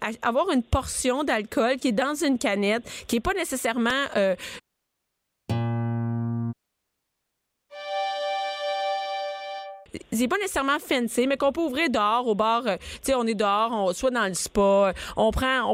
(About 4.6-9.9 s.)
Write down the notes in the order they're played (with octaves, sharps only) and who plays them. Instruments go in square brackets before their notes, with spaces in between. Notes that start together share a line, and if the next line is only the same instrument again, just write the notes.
[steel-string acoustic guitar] A#2
[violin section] D5 G5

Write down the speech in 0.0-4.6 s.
avoir une portion d'alcool qui est dans une canette, qui est pas nécessairement, euh,